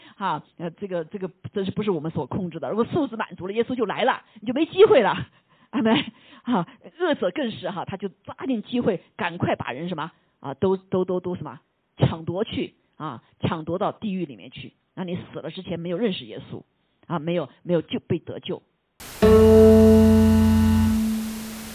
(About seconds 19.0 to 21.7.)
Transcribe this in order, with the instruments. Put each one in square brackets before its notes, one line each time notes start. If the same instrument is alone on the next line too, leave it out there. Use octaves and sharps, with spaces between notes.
[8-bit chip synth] A#1 F2 [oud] A3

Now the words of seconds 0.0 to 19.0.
哈，呃，这个这个真是不是我们所控制的。如果数字满足了，耶稣就来了，你就没机会了，阿门。哈，恶者更是哈，他就抓紧机会，赶快把人什么啊，都都都都什么。抢夺去啊，抢夺到地狱里面去，让你死了之前没有认识耶稣啊，没有没有就被得救，